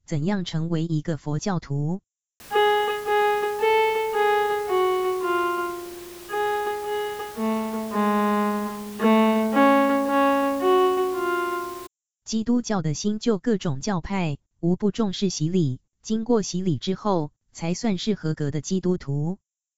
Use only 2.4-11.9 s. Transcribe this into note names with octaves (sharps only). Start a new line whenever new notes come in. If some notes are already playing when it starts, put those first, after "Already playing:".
G#4
G#4
A4
G#4
F#4
F4
G#4
G#4
A3
G#3
A3
C#4
C#4
F#4
F4